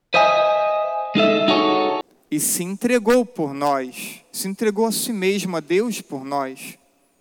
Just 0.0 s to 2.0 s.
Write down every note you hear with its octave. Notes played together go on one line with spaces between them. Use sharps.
B4 C5 D#5 E5 G#5
G#3 D#4 A4 E5
D#4 F#4 G#4 A4 C#5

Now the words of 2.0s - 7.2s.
e se entregou por nós, se entregou a si mesmo, a Deus por nós,